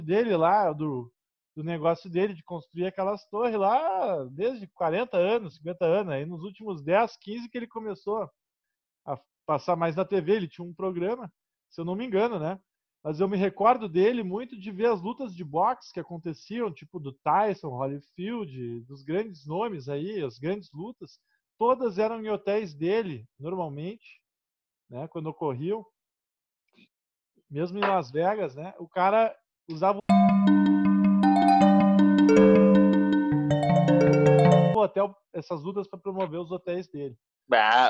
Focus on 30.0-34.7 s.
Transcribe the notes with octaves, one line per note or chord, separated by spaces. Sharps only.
G3 F5
G3
D4
D4
G3
G3
D4 G5
F5
D4
G5
G3 D5
G3
D4
D4
A4
G3 C5
G3
D4
D4
D4
D3
D3 D5
F5
F3
D5
D4 C5
A4
D3
A4
D3 C5
F5
F3
D5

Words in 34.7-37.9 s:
o hotel, essas lutas para promover os hotéis dele. Ah,